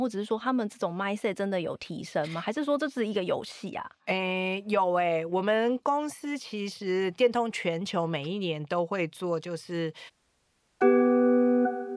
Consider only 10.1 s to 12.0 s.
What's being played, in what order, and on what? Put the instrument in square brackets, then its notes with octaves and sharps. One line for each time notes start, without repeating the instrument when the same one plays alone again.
[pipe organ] B3 B4 [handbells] G4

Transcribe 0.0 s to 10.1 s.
或者是说他们这种 mindset 真的有提升吗？还是说这是一个游戏啊？诶、有诶、我们公司其实电通全球每一年都会做就是